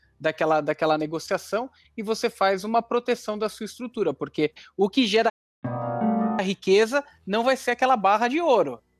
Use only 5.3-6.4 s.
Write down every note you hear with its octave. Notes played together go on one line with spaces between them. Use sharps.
B2 G3 A#3 B3
C#4 F#4 F5
G3 A3
A4 D5 D#5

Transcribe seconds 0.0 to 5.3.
Daquela, daquela negociação e você faz uma proteção da sua estrutura, porque o que gera